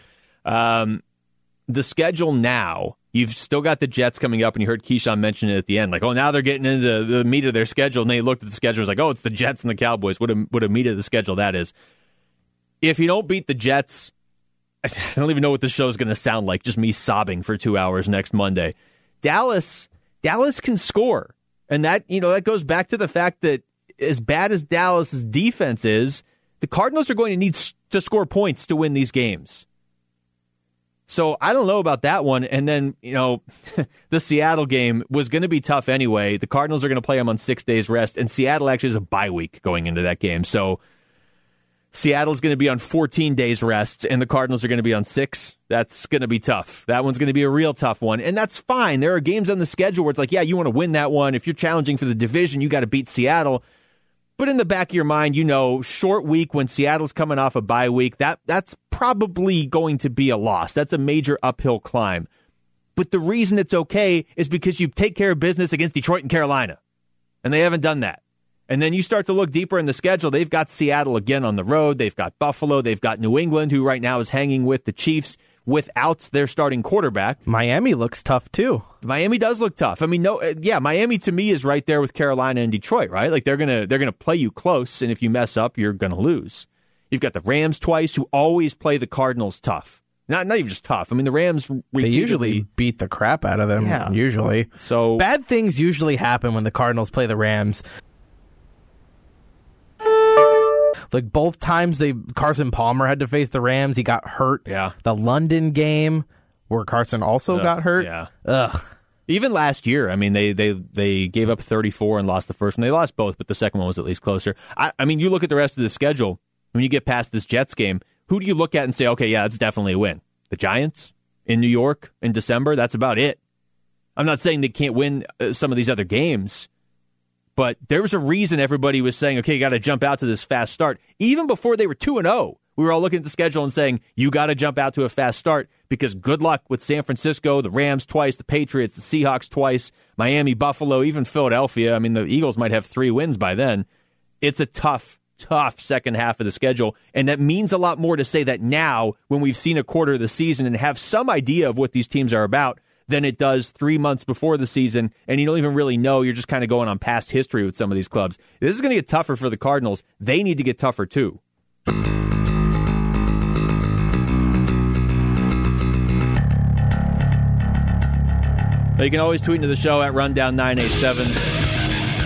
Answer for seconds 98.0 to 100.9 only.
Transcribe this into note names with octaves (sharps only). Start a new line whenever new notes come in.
A4
D5